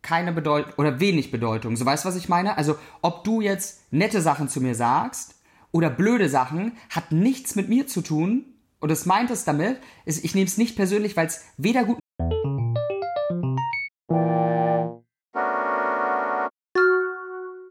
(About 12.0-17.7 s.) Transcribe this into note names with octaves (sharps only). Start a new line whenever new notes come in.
E2
A4
C#3
A#2
D5
G4
F5
D5
F3
C3
A#5
C#7
A#2 E3 D5 G5
A3 B3 C#4 D4 F#4 A#4
F#4 F6 A6